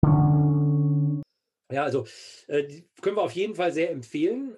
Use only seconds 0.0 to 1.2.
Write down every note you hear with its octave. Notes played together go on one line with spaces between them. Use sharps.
D3 C#4